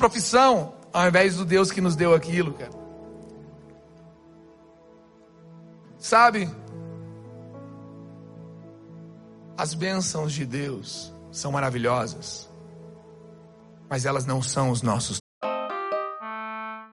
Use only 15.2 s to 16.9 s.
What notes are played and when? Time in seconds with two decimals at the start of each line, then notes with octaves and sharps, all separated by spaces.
15.43 A3 C4 D#5
15.70 F4 G4
15.92 D#5
16.21 A3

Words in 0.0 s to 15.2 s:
profissão, ao invés do Deus que nos deu aquilo, cara. Sabe? As bênçãos de Deus são maravilhosas, mas elas não são os nossos